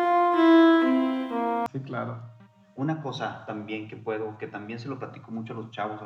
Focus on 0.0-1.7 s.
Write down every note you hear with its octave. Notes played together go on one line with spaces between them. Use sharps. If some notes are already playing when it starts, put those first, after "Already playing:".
Already playing: F4
E4
C4
A#3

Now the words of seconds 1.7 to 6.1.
Sí, claro. Una cosa también que puedo, que también se lo platico mucho a los chavos, a